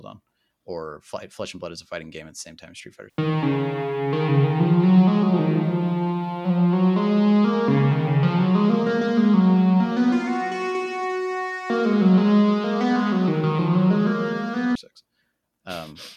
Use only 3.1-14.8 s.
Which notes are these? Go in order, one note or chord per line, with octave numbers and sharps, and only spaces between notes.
D#3
C#3
D#3
C#3
D#3
F3
F#3
G#3
F#3
F3
D#3
F3
F#3
F3
F#3
G#3
A#3
C#3
D#3
C#3
F3
F#3
G#3
A#3
A#3
A#3
G#3
F#3
A#3
B3
F4
F#4
F#4
F#4
A#3
G#3
F#3
G#3
A#3
B3
G#3
F#3
D#3
D#3
F3
F#3
G#3
A#3
B3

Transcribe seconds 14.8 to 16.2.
Six. Um,